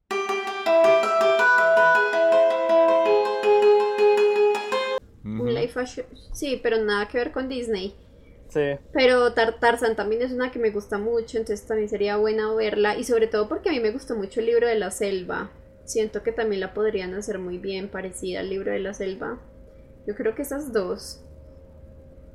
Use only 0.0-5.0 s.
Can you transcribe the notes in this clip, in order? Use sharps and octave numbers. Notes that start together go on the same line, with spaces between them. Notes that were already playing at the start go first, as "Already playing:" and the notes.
G4
G4
G4
E4
G4
E5
G4
B4
E5
B4
G#4
E4
C5
E4
E4
C5
G#4
C5
G#4
G#4
C5
G#4
G#4
G#4
G#4
C5